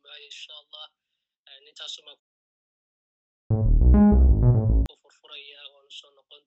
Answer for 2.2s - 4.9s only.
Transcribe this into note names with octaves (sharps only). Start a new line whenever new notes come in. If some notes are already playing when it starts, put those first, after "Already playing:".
A2
D#1
B1
G#3
C2
G#1
B2
A2
A1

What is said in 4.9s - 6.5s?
ku furfuraya waanu soo noqon